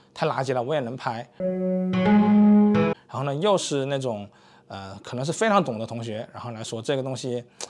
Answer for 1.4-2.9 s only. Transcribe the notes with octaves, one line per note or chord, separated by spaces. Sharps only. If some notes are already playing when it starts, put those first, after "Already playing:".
Already playing: F#3
F#3
G#3
E3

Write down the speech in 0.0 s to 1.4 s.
太垃圾了，我也能拍。